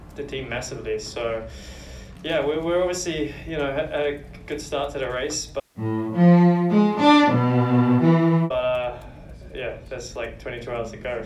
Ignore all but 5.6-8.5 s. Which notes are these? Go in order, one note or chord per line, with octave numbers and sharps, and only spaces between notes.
A2
F3
G#3
D4
B2
E3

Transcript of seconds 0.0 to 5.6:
the team massively. So yeah, we're, we're obviously you know had, had a good start to the race, but